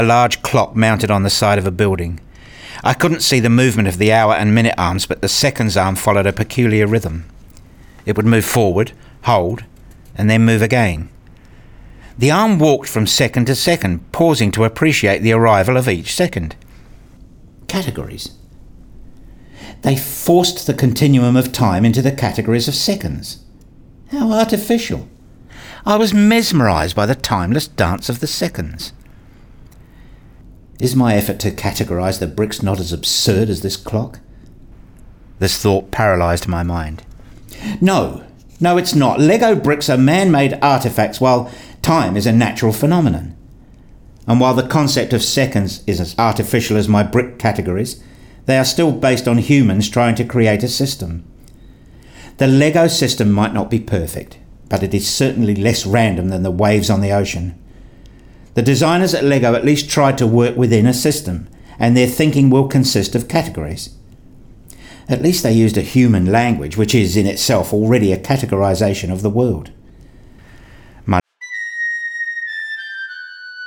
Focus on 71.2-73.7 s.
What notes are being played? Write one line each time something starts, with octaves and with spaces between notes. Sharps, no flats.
B6
A#6
A6
G6
F#6